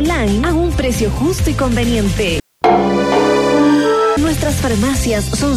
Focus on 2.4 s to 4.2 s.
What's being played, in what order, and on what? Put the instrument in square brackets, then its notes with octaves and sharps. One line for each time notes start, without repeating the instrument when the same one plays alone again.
[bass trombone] C#2 [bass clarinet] G3 [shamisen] F4 G5 [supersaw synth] B4 D5
[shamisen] G#3 D#4 [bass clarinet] G#4
[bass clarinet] D4 [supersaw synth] A#5 G6 G#6
[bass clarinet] A4 [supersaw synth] E5 G#5